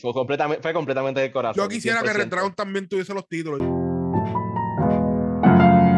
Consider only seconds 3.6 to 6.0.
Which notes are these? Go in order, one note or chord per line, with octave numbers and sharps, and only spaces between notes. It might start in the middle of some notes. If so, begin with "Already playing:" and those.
Already playing: F2 C3 F3
A2 F#3 A3 A5
B5
A#5
E2 B2 G#3 B3 F5
F#2 C#3 F3 A3 F#5
F5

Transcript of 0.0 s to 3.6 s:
Fue completamente, fue completamente del corazón. Yo quisiera que 100%. Red Dragon también tuviese los títulos.